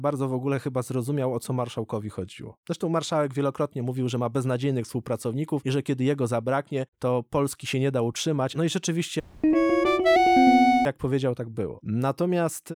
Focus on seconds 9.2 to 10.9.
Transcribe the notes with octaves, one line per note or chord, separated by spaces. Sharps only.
D#4
E4 C#5
F4
F#4 D5
F#4
E5
F4 F#5
F4
C4
B3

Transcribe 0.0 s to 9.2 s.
bardzo w ogóle chyba zrozumiał, o co marszałkowi chodziło. Zresztą marszałek wielokrotnie mówił, że ma beznadziejnych współpracowników i że kiedy jego zabraknie, to Polski się nie da utrzymać. No i rzeczywiście,